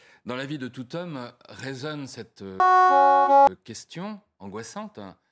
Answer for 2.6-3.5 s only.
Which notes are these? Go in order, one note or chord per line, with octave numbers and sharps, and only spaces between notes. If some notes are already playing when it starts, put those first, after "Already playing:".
Already playing: F#4
C#4
C#4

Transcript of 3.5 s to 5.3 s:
question angoissante.